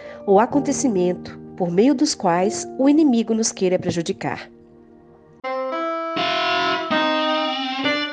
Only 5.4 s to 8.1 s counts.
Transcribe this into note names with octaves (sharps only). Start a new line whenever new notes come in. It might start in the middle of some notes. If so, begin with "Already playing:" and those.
C4
E4
F#4 F5
C4 D#4
D4 D5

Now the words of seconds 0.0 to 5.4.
ou acontecimento por meio dos quais o inimigo nos queira prejudicar.